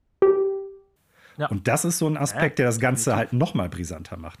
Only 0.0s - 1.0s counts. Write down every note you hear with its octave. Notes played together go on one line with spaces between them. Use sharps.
G4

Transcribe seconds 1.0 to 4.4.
Ja. Und das ist so ein Aspekt, der das Ganze halt noch mal brisanter macht.